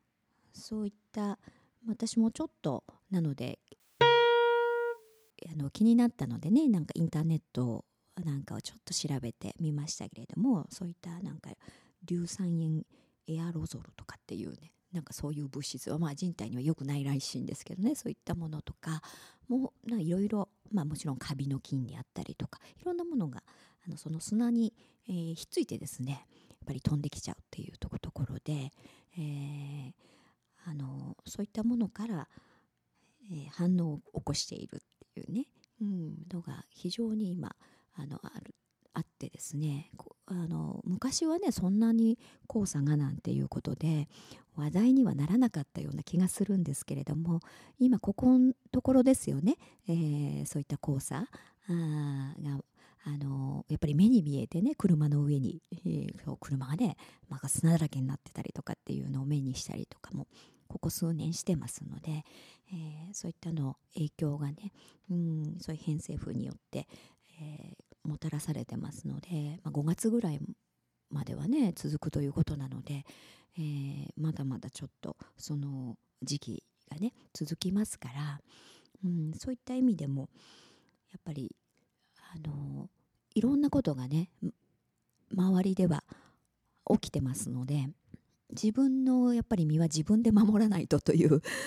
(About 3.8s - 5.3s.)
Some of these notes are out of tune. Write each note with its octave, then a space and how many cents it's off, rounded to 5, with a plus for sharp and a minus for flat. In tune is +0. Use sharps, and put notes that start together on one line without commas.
A#4 +30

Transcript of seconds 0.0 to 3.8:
そういった私もちょっとなので